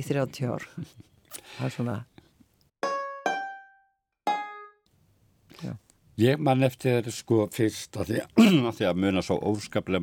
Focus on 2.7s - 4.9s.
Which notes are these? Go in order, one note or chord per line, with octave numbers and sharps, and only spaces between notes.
C#5
G5
G#4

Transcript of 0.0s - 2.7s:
30 ár. Það er svona,